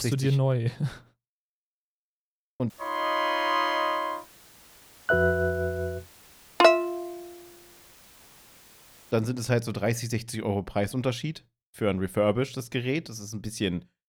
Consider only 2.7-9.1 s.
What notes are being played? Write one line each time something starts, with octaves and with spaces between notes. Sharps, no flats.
D#4 F4 C#5 D#5 B5 C6
F2 F#4 B4 E5 F#6
F4 E5